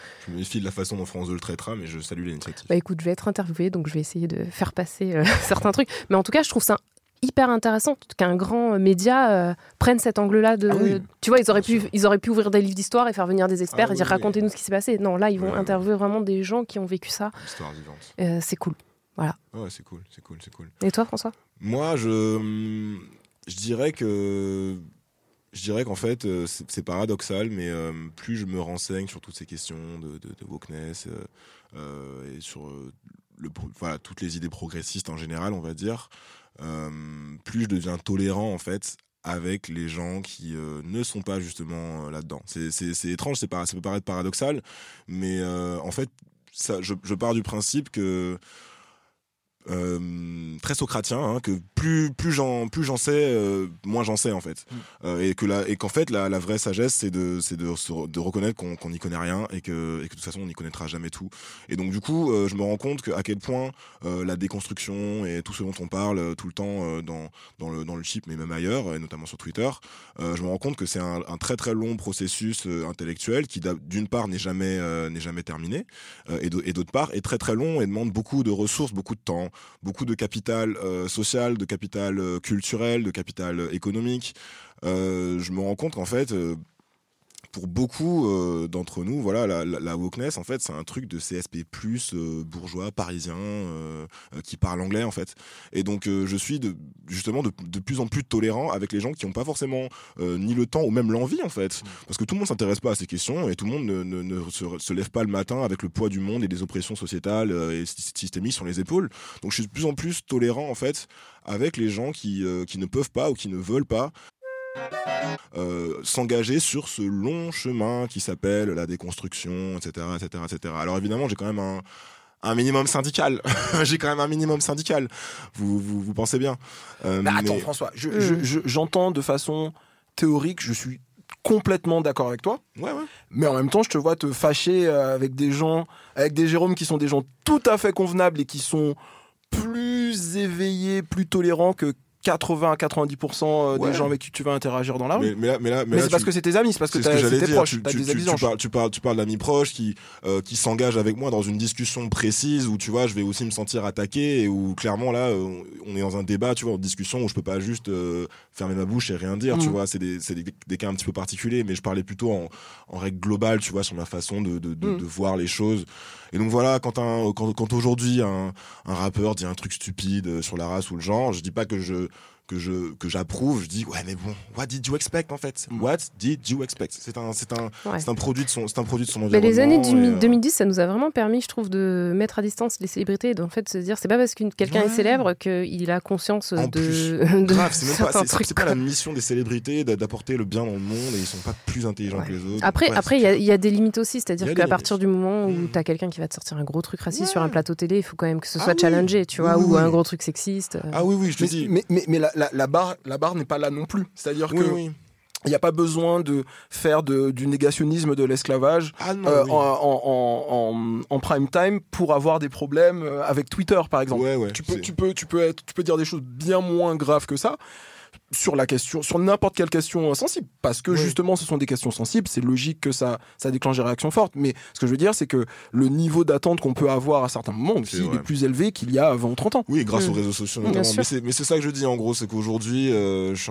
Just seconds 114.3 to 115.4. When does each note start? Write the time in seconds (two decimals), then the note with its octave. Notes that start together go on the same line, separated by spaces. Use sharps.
114.43 C5
114.75 C3 A#3
114.91 F#4 D5 D#5
115.06 C3 F#3 A#3 E5
115.21 D#3 G#3 C#4